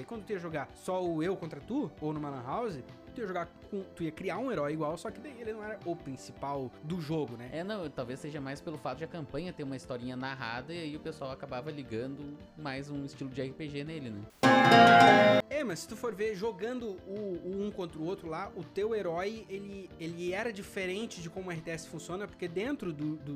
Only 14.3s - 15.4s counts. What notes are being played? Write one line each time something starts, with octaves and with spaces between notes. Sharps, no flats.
A#2 C4
F3
A#3
A#2
C4
G#3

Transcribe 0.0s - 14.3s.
E quando tu ia jogar só o eu contra tu, ou numa Lan House, tu ia jogar com. Tu ia criar um herói igual, só que daí ele não era o principal do jogo, né? É, não, talvez seja mais pelo fato de a campanha ter uma historinha narrada e aí o pessoal acabava ligando mais um estilo de RPG nele, né?